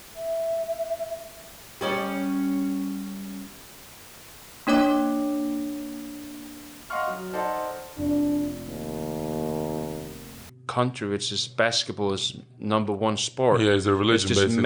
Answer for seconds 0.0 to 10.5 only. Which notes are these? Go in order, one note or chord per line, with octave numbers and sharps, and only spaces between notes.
E5
G3 C#4 D5
A#3 D4 C#5 D6
D#5 F5 F#5 C6 C#6 F6
F#3
D#4 A4 C5 D5 F#5
F1 D4
D#2